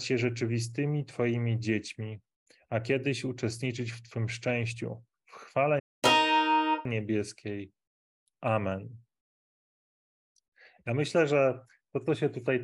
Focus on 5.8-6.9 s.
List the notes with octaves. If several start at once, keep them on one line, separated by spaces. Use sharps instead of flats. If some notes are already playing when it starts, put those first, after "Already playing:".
D#4 A#4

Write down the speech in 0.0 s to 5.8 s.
się rzeczywistymi Twoimi dziećmi, a kiedyś uczestniczyć w Twym szczęściu, w chwale